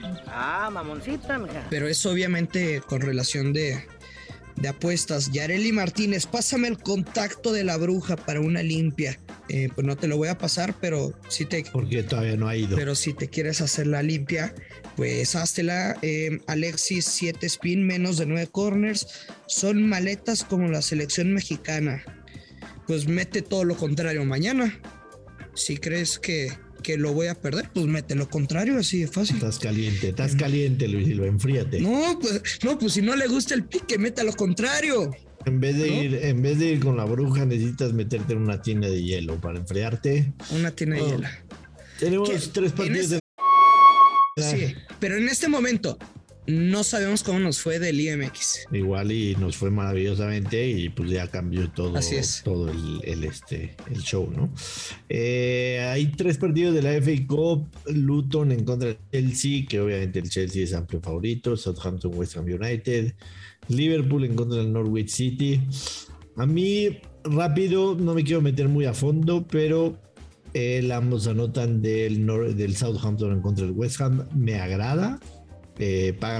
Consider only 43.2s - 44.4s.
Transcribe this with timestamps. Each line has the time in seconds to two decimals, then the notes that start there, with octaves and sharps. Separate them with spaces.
43.45 C#6